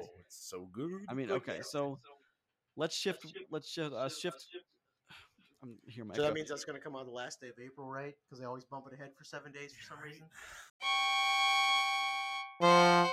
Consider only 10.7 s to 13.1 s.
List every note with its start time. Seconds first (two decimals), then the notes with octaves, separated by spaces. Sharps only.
10.83 G5 C#6
12.62 F3 C5 F#5